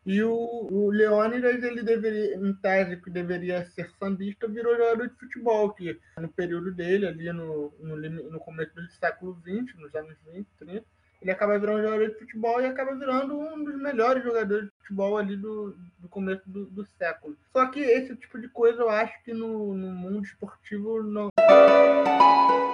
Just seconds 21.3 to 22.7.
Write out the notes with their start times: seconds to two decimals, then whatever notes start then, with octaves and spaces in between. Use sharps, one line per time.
21.38 E5
21.49 C#4 G#4 B4 D5 F#5
21.68 B4 D5
22.05 F#5 A5
22.20 G#5 B5
22.49 B4